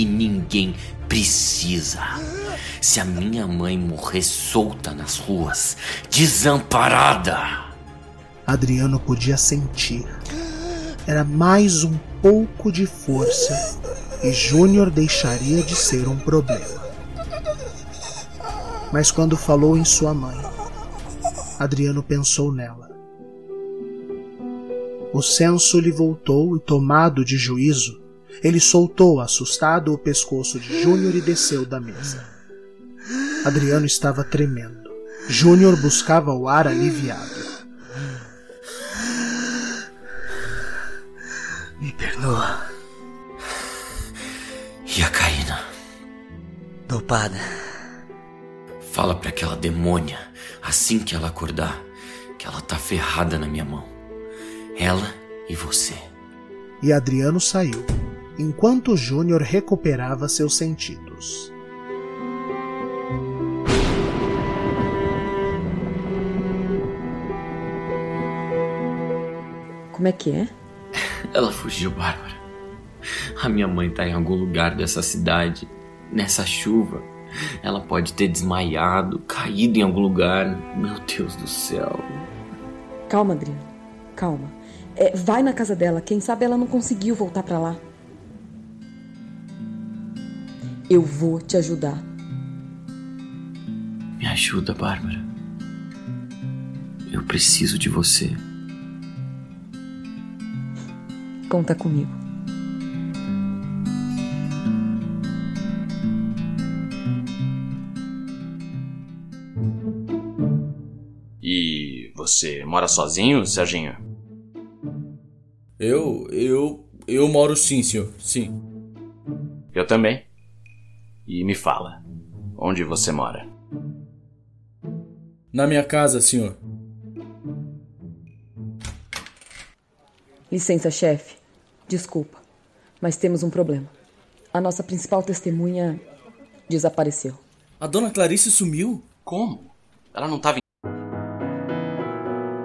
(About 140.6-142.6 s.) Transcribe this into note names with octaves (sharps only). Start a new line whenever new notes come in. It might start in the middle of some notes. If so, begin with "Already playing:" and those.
G#2 E3 G#3 B3 D#4
G#2 E3 G#3 B3 D#4
C#3 E3 B3 D#4
C#3 E3 B3 D#4
A#2 F#3 B3 E4
A#2 F#3 B3 E4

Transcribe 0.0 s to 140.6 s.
ninguém precisa. Se a minha mãe morrer solta nas ruas, desamparada. Adriano podia sentir. Era mais um pouco de força e Júnior deixaria de ser um problema. Mas quando falou em sua mãe, Adriano pensou nela. O senso lhe voltou e, tomado de juízo, ele soltou assustado o pescoço de Júnior e desceu da mesa. Adriano estava tremendo. Júnior buscava o ar aliviado. Me perdoa. E a Karina? Dopada. Fala pra aquela demônia, assim que ela acordar, que ela tá ferrada na minha mão. Ela e você. e Adriano saiu, enquanto Júnior recuperava seus sentidos. Como é que é? Ela fugiu, Bárbara. A minha mãe tá em algum lugar dessa cidade, nessa chuva. Ela pode ter desmaiado, caído em algum lugar. Meu Deus do céu. Calma, Adriano. Calma. É, vai na casa dela. Quem sabe ela não conseguiu voltar para lá. Eu vou te ajudar. Me ajuda, Bárbara. Eu preciso de você. Conta comigo. Você mora sozinho, Serginho? Eu, eu, eu moro sim, senhor. Sim. Eu também. E me fala, onde você mora? Na minha casa, senhor. Licença, chefe. Desculpa, mas temos um problema. A nossa principal testemunha desapareceu. A dona Clarice sumiu? Como? Ela não estava